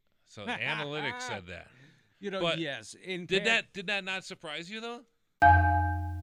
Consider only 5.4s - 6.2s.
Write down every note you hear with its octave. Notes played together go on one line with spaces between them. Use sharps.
F2 F5 G#5 G6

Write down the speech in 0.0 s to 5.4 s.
So the analytics said that. You know, But yes. In Did pa- that did that not surprise you though?